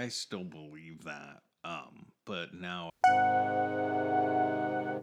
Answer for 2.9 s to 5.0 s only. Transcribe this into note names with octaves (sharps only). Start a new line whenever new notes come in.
G#2 C3 D#3 F#5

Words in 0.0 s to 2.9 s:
I still believe that. Um, but now